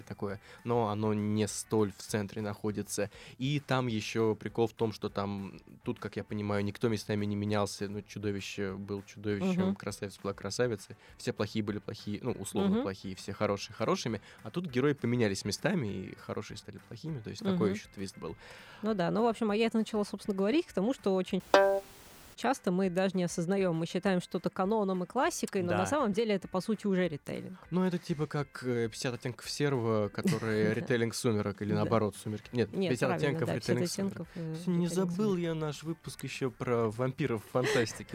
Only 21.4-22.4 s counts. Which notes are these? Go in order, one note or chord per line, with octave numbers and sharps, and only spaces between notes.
G3